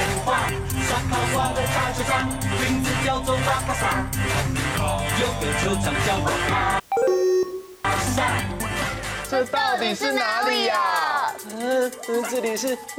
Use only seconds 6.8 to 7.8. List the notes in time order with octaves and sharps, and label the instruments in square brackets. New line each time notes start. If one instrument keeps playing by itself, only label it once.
[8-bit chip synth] G5
A#4
C5
F#4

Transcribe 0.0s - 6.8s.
话。萨卡哇的大酋长名字叫做瓦卡萨，有个酋长叫瓦卡